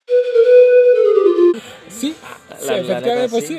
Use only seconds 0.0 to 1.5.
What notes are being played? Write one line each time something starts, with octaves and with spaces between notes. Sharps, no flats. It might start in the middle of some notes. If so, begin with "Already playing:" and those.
B4
B4
A#4
B4
B4
A4
G#4
G4
F4
F4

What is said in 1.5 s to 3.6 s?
Sí, La- sí, la efectivamente, neta, pues sí. sí.